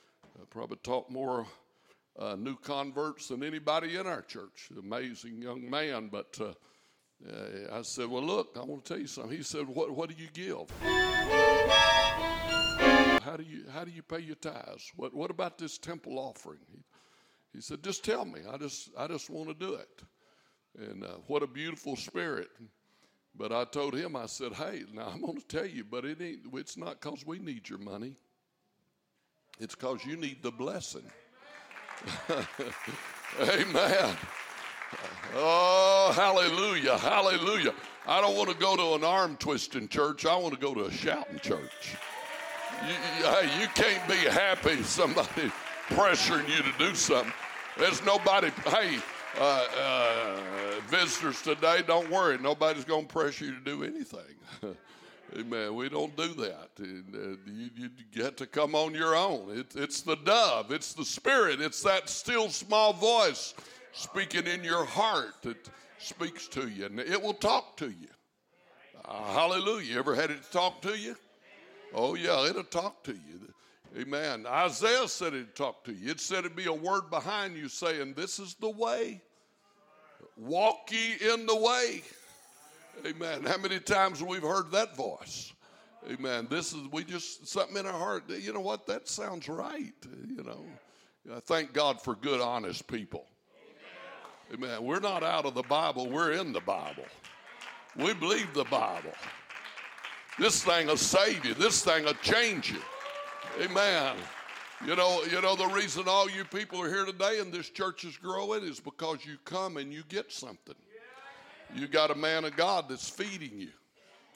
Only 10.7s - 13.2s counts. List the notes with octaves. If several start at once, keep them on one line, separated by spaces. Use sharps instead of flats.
E4 F#4 A6
C#4 A4 A#4 D5 A5
C#5 E5 A5 A#5 D6 G#6
E4
F6
C4 C#4 F4 G#4 C5 D5